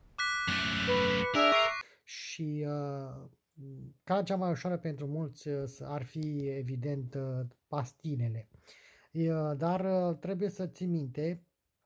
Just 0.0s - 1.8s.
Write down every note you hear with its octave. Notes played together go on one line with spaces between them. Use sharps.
D6 F#6 B6
F#2 A3
B4
D4 G#4 A#4 E5
C#6 A#6 C7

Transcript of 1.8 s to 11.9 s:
și Calea cea mai ușoară pentru mulți uh, ar fi, evident, uh, pastilele. Dar uh, trebuie să ții minte